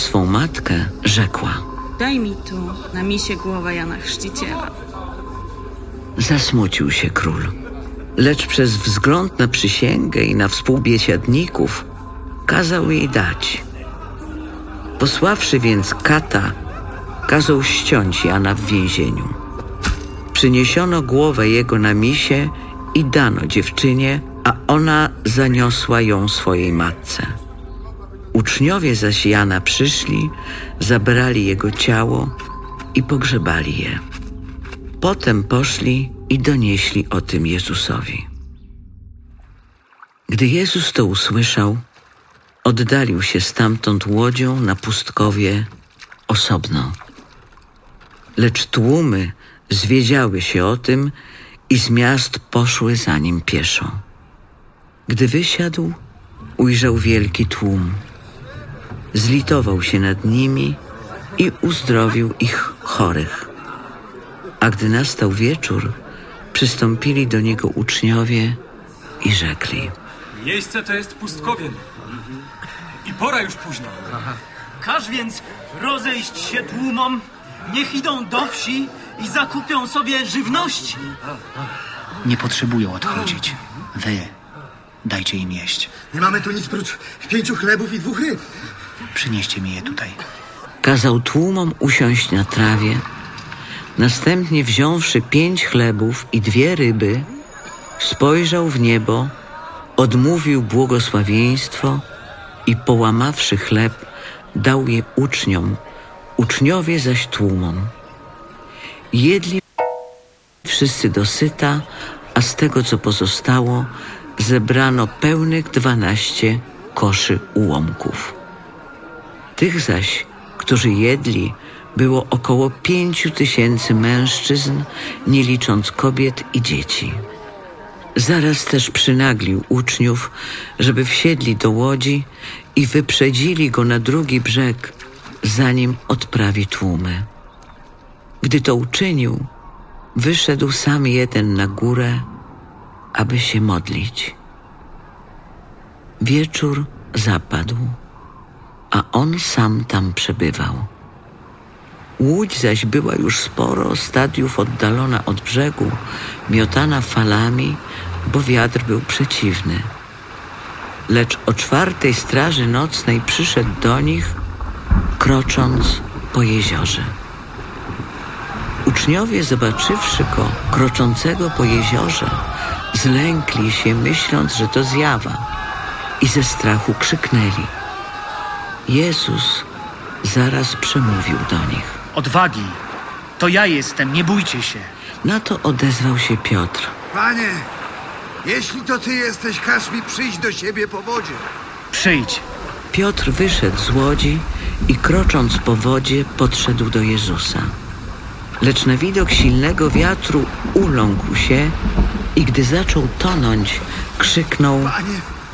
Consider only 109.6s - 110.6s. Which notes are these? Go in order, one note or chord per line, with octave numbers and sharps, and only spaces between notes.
B4 D#5 E5 F#5 A5 A#5